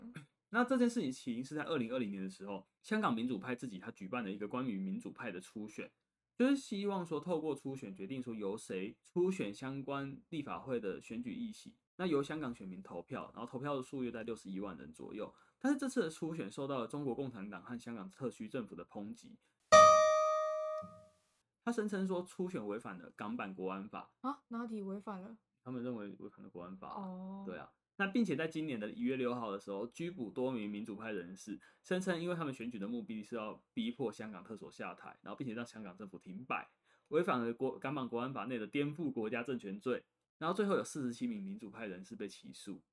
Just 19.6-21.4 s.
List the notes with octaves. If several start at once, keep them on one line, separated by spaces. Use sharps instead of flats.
D#5 D6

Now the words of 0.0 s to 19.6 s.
嗯、那这件事情起因是在二零二零年的时候，香港民主派自己他举办了一个关于民主派的初选，就是希望说透过初选决定说由谁初选相关立法会的选举议席。那由香港选民投票，然后投票的数约在六十一万人左右。但是这次的初选受到了中国共产党和香港特区政府的抨击，